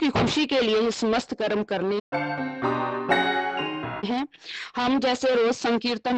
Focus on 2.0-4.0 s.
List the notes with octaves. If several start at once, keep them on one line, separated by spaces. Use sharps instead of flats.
D3 C5 F5 A5 C#7
C4
B2 D4 G4 A#5 C6 D#6
F#3 C#4 G#4 F#5 A#6 C#7
D#3 C6 D#7 F7
B1